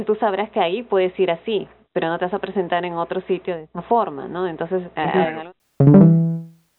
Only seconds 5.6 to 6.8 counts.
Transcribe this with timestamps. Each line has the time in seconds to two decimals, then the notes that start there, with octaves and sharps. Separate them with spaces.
5.80 C#3
5.87 D3
5.94 G3
6.01 E3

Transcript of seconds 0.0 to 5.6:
tú sabrás que ahí puedes ir así, pero no te vas a presentar en otro sitio de esa forma, ¿no? Entonces, eh, en algunos